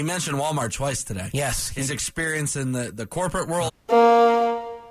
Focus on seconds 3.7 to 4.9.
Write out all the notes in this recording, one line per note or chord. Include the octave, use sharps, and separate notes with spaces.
A#3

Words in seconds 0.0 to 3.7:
mentioned Walmart twice today. Yes. His experience in the, the corporate world